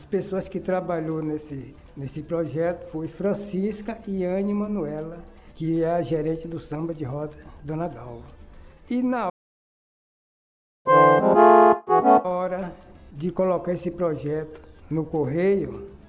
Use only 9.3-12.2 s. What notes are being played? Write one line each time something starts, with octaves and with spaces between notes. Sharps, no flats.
D3 E3 C5 C6
F3 G3 G#3 C4
A3 F4 G#4
E3 F#4 G#4
A3 B3 C#4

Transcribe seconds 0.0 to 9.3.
pessoas que trabalhou nesse, nesse projeto foi Francisca e Anne Manuela, que é a gerente do samba de roda Dona Dalva. E na